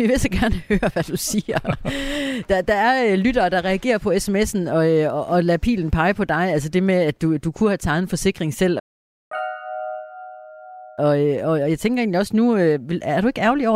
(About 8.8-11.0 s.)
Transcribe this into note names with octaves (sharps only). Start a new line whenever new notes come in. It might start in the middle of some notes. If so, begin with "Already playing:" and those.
D#5 F#5 F6